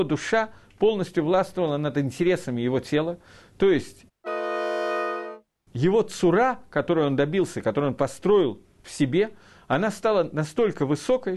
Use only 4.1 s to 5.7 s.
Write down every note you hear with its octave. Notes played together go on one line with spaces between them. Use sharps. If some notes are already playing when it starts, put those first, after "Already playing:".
A3 F4 B4 D#5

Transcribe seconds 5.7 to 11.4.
его цура, которую он добился, которую он построил в себе, она стала настолько высокой,